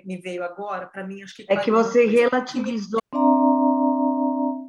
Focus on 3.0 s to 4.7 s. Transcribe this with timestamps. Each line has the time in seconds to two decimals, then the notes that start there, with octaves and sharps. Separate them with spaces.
3.13 C4 D4 D5 E5 A#5